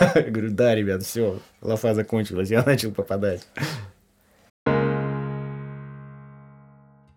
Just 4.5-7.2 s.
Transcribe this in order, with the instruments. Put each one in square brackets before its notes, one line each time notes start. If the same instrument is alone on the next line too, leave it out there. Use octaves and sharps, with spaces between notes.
[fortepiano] C#2 G#3 A#3 A#4